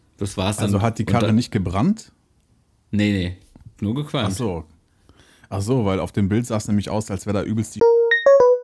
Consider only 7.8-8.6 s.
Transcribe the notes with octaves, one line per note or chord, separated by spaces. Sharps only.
A#4
A#6
C#5
B4